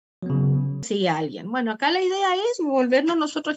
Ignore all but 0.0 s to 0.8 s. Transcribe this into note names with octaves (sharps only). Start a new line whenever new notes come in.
C#3 F#3 B3